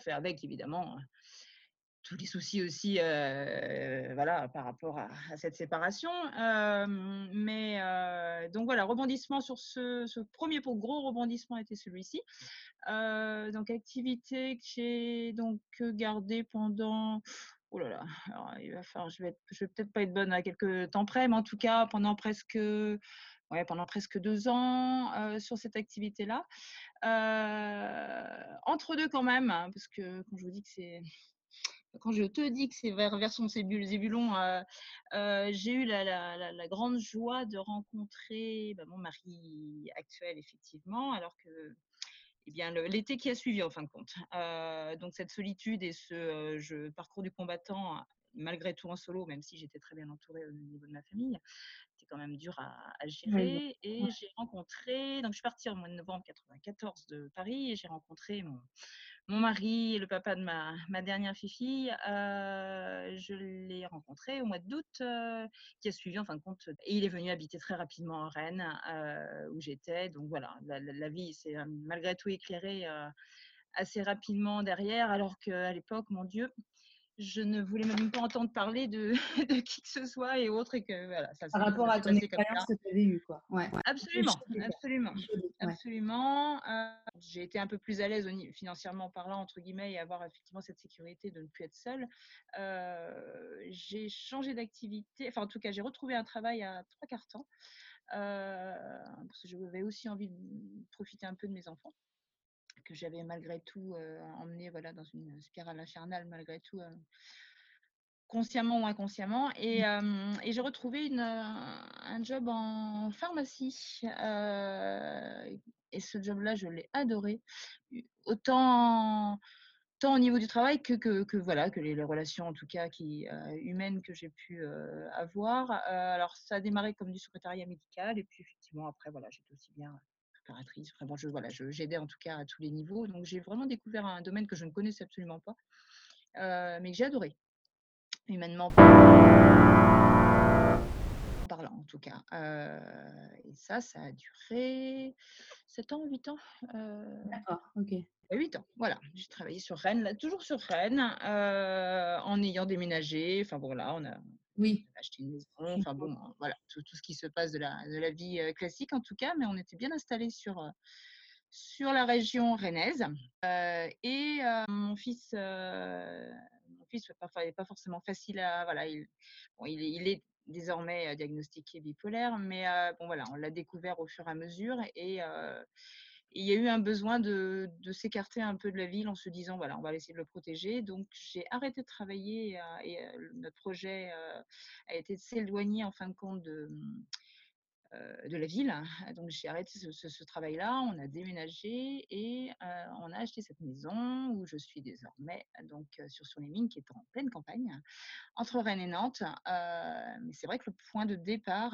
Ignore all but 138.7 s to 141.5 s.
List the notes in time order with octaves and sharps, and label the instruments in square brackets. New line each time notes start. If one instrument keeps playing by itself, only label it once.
[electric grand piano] A#1 G2 E4 D5